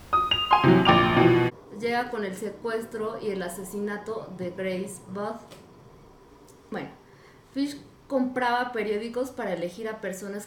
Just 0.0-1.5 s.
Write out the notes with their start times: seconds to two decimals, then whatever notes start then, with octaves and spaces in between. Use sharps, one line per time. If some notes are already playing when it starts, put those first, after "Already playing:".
0.13 D#6
0.31 F7
0.51 G#5 C6
0.64 C3 E3 F#3
0.85 A#1 G5 D6 F7
1.17 B2 E3 F3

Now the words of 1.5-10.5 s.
llega con el secuestro y el asesinato de Grace Budd. Bueno, Fish compraba periódicos para elegir a personas